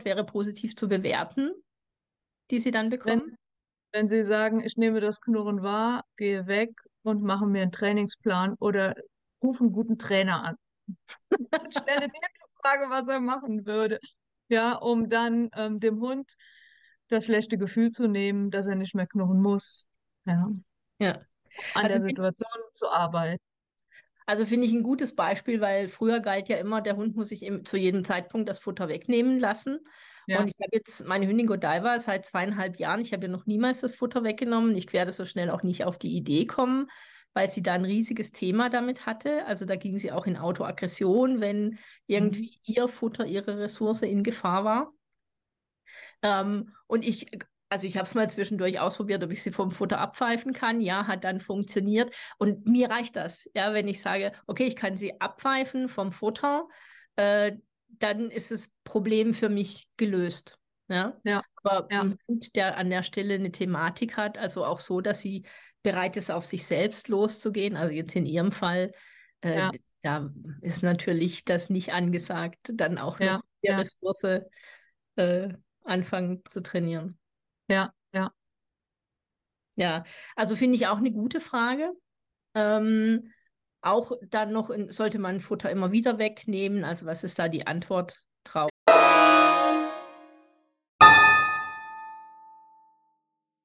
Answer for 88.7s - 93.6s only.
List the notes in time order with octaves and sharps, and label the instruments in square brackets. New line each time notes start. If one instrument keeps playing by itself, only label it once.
[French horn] E3 [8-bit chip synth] D#4 F4 C#5 [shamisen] E5 [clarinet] D#6
[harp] A5 D#6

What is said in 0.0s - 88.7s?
wäre positiv zu bewerten, die sie dann bekommen? Wenn, wenn sie sagen, ich nehme das Knurren wahr, gehe weg und mache mir einen Trainingsplan oder rufe einen guten Trainer an. stelle dir Frage, was er machen würde. Ja, um dann ähm, dem Hund das schlechte Gefühl zu nehmen, dass er nicht mehr knurren muss. Ja. Ja. An also der Situation zu arbeiten. Also finde ich ein gutes Beispiel, weil früher galt ja immer, der Hund muss sich im, zu jedem Zeitpunkt das Futter wegnehmen lassen. Ja. Und ich habe jetzt meine Hündin Godiva seit zweieinhalb Jahren. Ich habe ihr noch niemals das Futter weggenommen. Ich werde so schnell auch nicht auf die Idee kommen weil sie da ein riesiges Thema damit hatte. Also da ging sie auch in Autoaggression, wenn irgendwie mhm. ihr Futter, ihre Ressource in Gefahr war. Ähm, und ich, also ich habe es mal zwischendurch ausprobiert, ob ich sie vom Futter abpfeifen kann. Ja, hat dann funktioniert. Und mir reicht das, ja, wenn ich sage, okay, ich kann sie abpfeifen vom Futter, äh, dann ist das Problem für mich gelöst. Ja, ja. Aber ja. ein Hund, der an der Stelle eine Thematik hat, also auch so, dass sie bereit ist, auf sich selbst loszugehen. Also jetzt in Ihrem Fall, äh, ja. da ist natürlich das nicht angesagt, dann auch noch die Ressource äh, anfangen zu trainieren. Ja, ja. Ja, also finde ich auch eine gute Frage. Ähm, auch dann noch in, sollte man Futter immer wieder wegnehmen. Also was ist da die Antwort drauf?